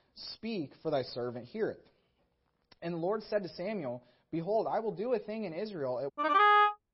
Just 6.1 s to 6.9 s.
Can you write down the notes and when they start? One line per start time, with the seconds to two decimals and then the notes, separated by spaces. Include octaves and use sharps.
6.18 D4
6.23 D#4
6.28 D4
6.34 G4
6.39 G#4